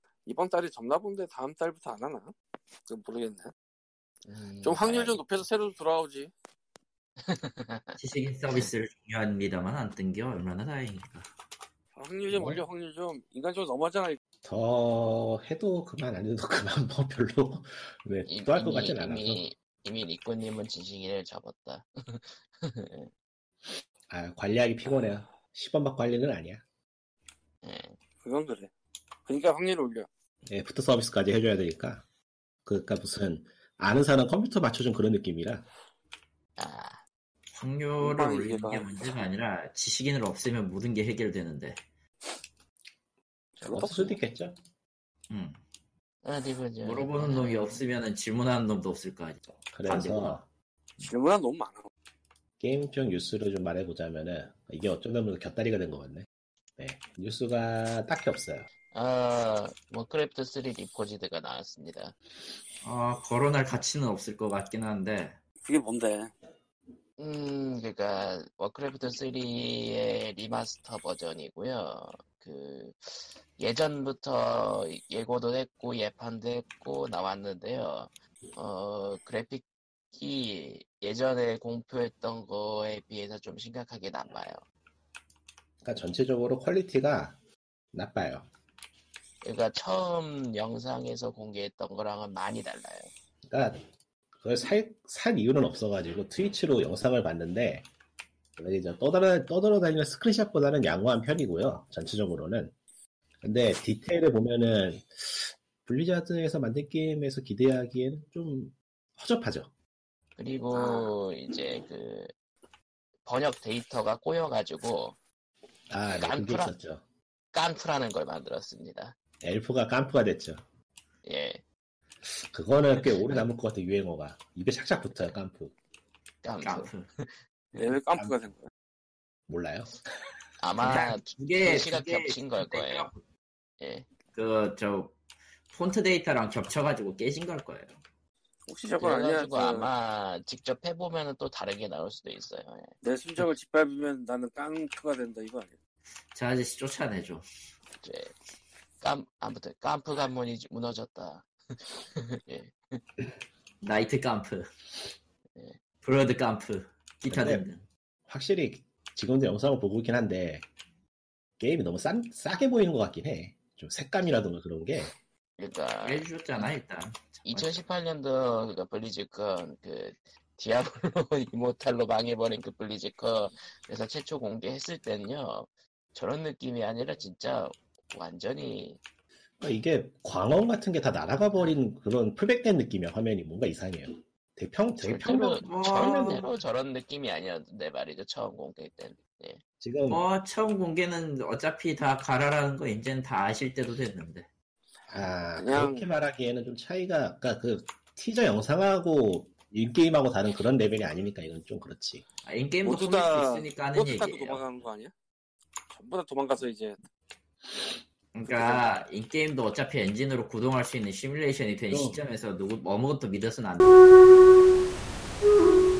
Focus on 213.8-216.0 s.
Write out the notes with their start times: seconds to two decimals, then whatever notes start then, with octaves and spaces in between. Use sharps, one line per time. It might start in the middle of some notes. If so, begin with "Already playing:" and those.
Already playing: F#4
215.42 G#4
215.59 E4
215.65 F#4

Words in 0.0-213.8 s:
이번 달에 접나 본데 다음 달부터 안 하나? 모르겠네. 음, 좀 확률 좀. 높여서 새로 돌아오지. 지식인 서비스를 중요합니다만 안 뜬 게 얼마나 다행일까. 확률 좀 뭐? 올려 확률 좀. 인간적으로 너무하잖아. 이거. 더 해도 그만 안 해도 그만 뭐 별로 네, 이- 또할 것 같진 않아서 이미, 이미 리꾸님은 지식인을 접었다. 아 관리하기 피곤해요 10원 받고 할 일은 아니야 예. 그건 그래. 그러니까 확률 올려. 예, 애프터 서비스까지 해줘야 되니까 그니까 무슨 아는 사람 컴퓨터 맞춰준 그런 느낌이라 아, 확률을 올리는 게 문제가 아니라 지식인을 없애면 모든 게 해결되는데. 없을 수도 있겠죠 음. 어디 보자. 물어보는 놈이 없으면 질문하는 놈도 없을 거 아니야. 그래서. 질문한 너무 많아. 게임 쪽 뉴스를 좀 말해보자면은 이게 어쩌다 보니까 곁다리가 된 것 같네 네 뉴스가 딱히 없어요 아, 워크래프트 3 리포지드가 나왔습니다. 아, 거론할 가치는 없을 것 같긴 한데. 그게 뭔데? 음, 그니까, 워크래프트 3의 remaster 버전이고요. 그, 예전부터 예고도 했고, 예판도 했고, 나왔는데요. 어, 그래픽이 예전에 공표했던 거에 비해서 좀 심각하게 나빠요. 그러니까 전체적으로 퀄리티가 나빠요. 그러니까 처음 영상에서 공개했던 거랑은 많이 달라요. 그러니까 그걸 살, 살 이유는 없어가지고 트위치로 영상을 봤는데 이제 떠돌아, 떠돌아다니는 스크린샷보다는 양호한 편이고요 전체적으로는. 근데 디테일을 보면은 블리자드에서 만든 게임에서 기대하기에는 좀 허접하죠. 그리고 이제 그, 번역 데이터가 꼬여가지고, 아 네, 그게 깐프라? 있었죠 깐프라는 걸 만들었습니다. 엘프가 깐프가 됐죠 예, 그거는 꽤 오래 남을 것 같아 유행어가 입에 착착 붙어요 깐프 깐프. 깜프. 왜 깜프가 된 거야? 몰라요? 아마 두 개, 글씨가 두 개, 겹친 걸 거예요. 예, 그, 저, 폰트 데이터랑 겹쳐가지고 깨진 걸 거예요. 혹시 저건 아니야? 그 아마 직접 해보면은 또 다르게 나올 수도 있어요. 예. 내 순정을 짓밟으면 나는 깡프가 된다 이거 아니야? 저 아저씨 쫓아내줘. 이제 깜 아무튼 깜프 관문이 무너졌다. 예, night 깜프. 네. blood 깜프. 기타 등등. 확실히 지금도 영상을 보고 있긴 한데 게임이 너무 싼, 싸게 보이는 것 같긴 해. 좀 색감이라든가 그런 게 그러니까 해주셨잖아, 일단. 2018년도 그니까 블리즈컨 그 디아블로 이모탈로 망해버린 그 블리즈컨에서 최초 공개했을 때는요 저런 느낌이 아니라 진짜 완전히 그러니까 이게 광원 같은 게 다 날아가 버린 그런 풀백된 느낌이야 화면이 뭔가 이상해요. 대평 되게 절대로 평범 뭐, 절대로 저런 느낌이 아니었는데 말이죠 처음 공개 때는 예. 지금 뭐, 처음 공개는 어차피 다 가라라는 거 이제는 다 아실 때도 됐는데. 아 그냥- 그렇게 말하기에는 좀 차이가 아까 그 티저 영상하고 인게임하고 다른 그런 레벨이 아니니까 이건 좀 그렇지. 아, 인게임도 모두 다수 있으니까 하는 모두 다 얘기예요. 도망가는 거 아니야? 전부 다 도망가서 이제 그러니까 in-game도 어차피 엔진으로 구동할 수 있는 시뮬레이션이 된 또- 시점에서 누구 아무것도 믿어서는 안